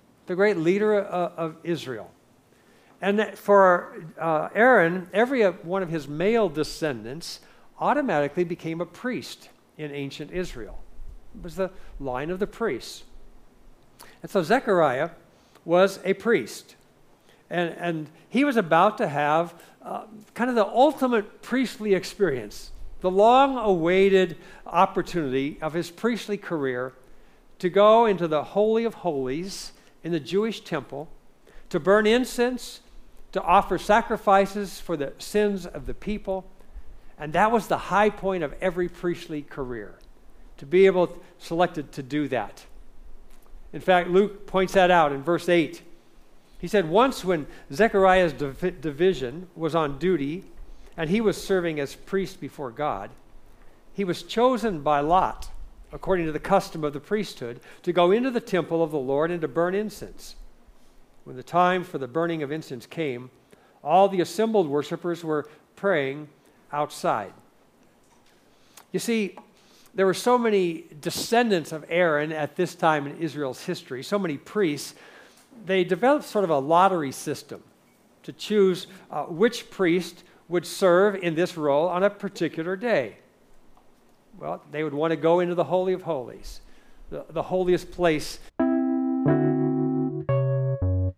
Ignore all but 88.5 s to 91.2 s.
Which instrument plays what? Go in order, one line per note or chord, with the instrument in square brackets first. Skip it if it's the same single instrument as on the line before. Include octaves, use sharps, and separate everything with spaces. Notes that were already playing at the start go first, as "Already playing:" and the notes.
[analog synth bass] C4 [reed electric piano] E4
[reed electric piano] D3 E4 F#4
[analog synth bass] C3 [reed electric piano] C#5
[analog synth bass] F#2